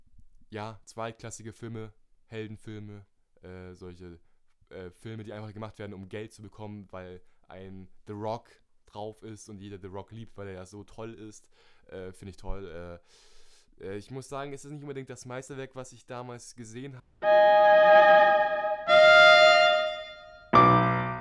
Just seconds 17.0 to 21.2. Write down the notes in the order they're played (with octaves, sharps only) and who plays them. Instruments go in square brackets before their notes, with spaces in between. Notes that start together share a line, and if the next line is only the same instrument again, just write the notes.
[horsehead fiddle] D#5 G#5
[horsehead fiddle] D#5 [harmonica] F5
[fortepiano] B1 D6